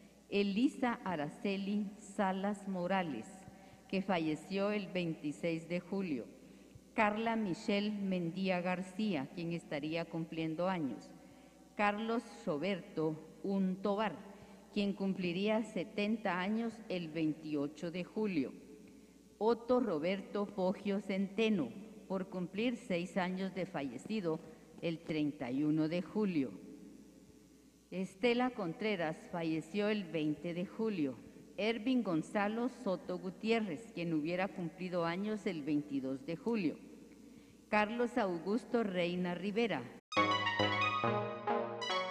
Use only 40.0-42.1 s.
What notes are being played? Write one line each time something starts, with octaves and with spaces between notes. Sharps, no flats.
D#6
G#2 F#3 C#6
B5
A#5
G#2 F#3 B5
C#6
D#6
A#2 G#3
A#2 G#3
B5
F#3 C#6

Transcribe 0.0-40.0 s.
Elisa Araceli Salas Morales, que falleció el 26 de julio. Carla Michelle Mendía García, quien estaría cumpliendo años. Carlos Roberto Untobar, quien cumpliría 70 años el 28 de julio. Otto Roberto Poggio Centeno, por cumplir seis años de fallecido el 31 de julio. Estela Contreras falleció el 20 de julio. Ervin Gonzalo Soto Gutiérrez, quien hubiera cumplido años el 22 de julio. Carlos Augusto Reina Rivera,